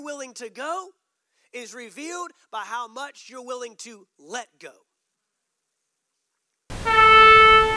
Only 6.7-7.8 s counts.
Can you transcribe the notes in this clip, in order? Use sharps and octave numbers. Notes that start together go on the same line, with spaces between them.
A4